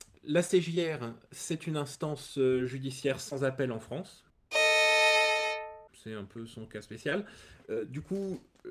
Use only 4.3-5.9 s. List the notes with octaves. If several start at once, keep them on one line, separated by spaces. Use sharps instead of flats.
A4 D#5